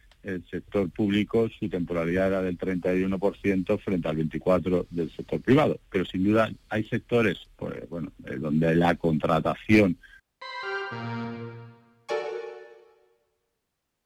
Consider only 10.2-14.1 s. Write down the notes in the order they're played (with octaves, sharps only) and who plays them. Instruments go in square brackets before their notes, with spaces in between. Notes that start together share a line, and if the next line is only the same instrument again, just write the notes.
[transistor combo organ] C5 B5
G4 F6
A#2
[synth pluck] F#4 A4 A#4 D5 G#5 C#6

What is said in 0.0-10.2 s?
el sector público su temporalidad era del 31% frente al 24% del sector privado. Pero sin duda hay sectores pues, bueno, eh, donde la contratación